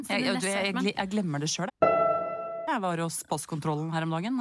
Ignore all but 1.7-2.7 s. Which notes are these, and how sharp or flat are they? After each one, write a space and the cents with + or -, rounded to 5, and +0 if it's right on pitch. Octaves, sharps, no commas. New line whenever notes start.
E5 +25